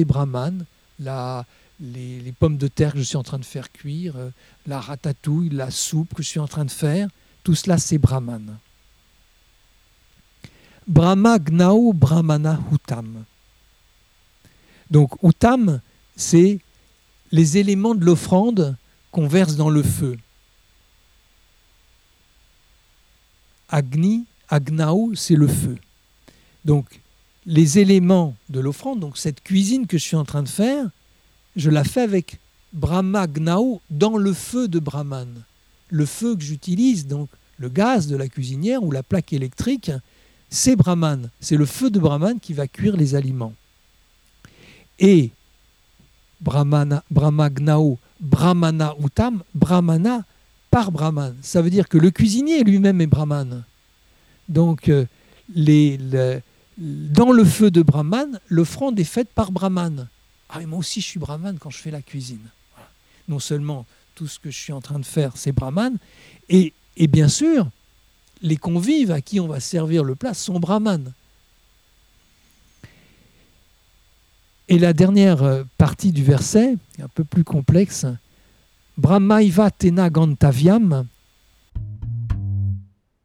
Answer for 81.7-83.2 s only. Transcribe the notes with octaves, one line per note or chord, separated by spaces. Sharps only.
G#2
A#2
G2